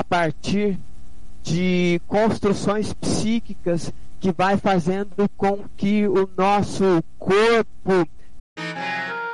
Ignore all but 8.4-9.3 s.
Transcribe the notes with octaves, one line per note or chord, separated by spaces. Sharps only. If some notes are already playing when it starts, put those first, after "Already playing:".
E3 A3 D#4
C3 F3 F#3 G#5
A#4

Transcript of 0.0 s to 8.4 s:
partir de construções psíquicas que vai fazendo com que o nosso corpo,